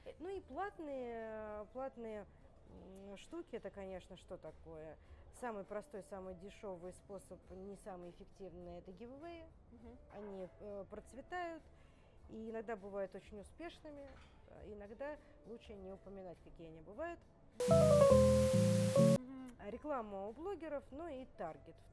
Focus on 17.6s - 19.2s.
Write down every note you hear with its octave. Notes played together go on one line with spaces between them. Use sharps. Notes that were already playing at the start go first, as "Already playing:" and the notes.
Already playing: B4
F2 C#3 E3 G3 E5
D#5
D5
C#5
E2 B2 G#3 C5
A2 E3 G3
C#3 F3 A3 C#5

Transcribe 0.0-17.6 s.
Ну и платные, платные штуки, это, конечно, что такое? Самый простой, самый дешевый способ, не самый эффективный, это гивэи. Мгм. Они э, процветают и иногда бывают очень успешными, э, иногда лучше не упоминать, какие они бывают.